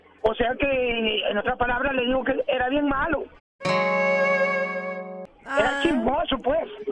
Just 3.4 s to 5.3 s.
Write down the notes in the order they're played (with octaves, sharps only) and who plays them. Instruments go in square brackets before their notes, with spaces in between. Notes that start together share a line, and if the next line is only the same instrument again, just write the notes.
[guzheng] F#3 G#3 [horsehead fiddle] C#5